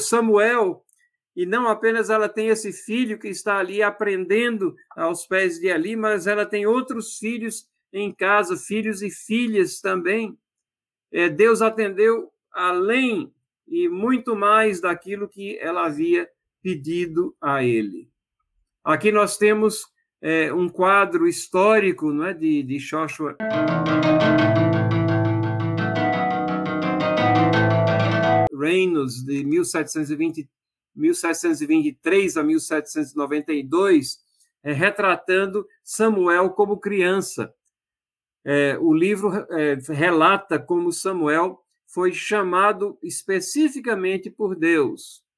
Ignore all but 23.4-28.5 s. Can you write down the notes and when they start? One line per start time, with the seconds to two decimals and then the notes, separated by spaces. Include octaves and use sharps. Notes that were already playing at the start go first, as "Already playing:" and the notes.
Already playing: A3
23.50 C3 D#3
23.68 E2
23.86 C3 D#3
24.03 E2 D#4
24.20 C3 D#3 A3
24.38 A2 A3
24.55 E3
24.73 A2
24.91 E3
25.08 A2
25.25 E3
25.43 A2
25.60 E3
25.77 F#2 A3
25.95 D#3 B3
26.12 F#2 B3
26.30 D#3
26.48 F#2
26.65 D#3
26.82 F#2 C4
27.00 D#3 D#4
27.17 A2 B3
27.35 E3 C4
27.53 A2 A3
27.70 E3
27.87 A2 G3
27.99 G3
28.05 E3
28.11 A3
28.22 A2 B3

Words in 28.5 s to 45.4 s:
Reynolds, de 1720, 1723 a 1792, é, retratando Samuel como criança. É, o livro é, relata como Samuel foi chamado especificamente por Deus.